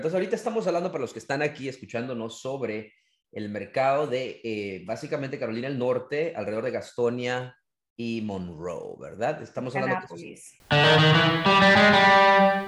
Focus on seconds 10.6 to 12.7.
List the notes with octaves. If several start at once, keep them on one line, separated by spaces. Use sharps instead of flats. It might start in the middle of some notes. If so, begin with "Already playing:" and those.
D3
D#3
D#3
E3
G3
G3
G#3
G3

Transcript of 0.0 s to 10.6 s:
Entonces ahorita estamos hablando para los que están aquí escuchándonos sobre el mercado de eh, básicamente Carolina del Norte, alrededor de Gastonia y Monroe, ¿verdad? Estamos hablando de